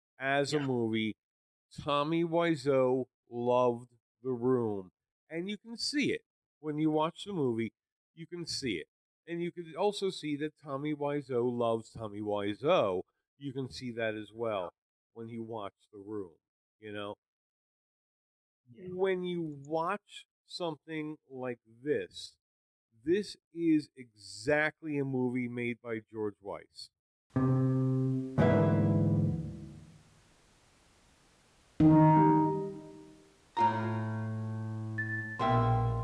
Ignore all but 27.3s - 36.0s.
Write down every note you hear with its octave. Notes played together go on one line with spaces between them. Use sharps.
C3
D2 G#2 E3 A#3 B4 E5
D#3 D#4
G3
A2 F4 A#5
A6
A#1 B2 A#3 E5 G5 C6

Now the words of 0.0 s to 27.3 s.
as a movie, Tommy Wiseau loved the room, and you can see it when you watch the movie. You can see it, and you can also see that Tommy Wiseau loves Tommy Wiseau. You can see that as well when you watch the room. You know, when you watch something like this, this is exactly a movie made by George Weiss,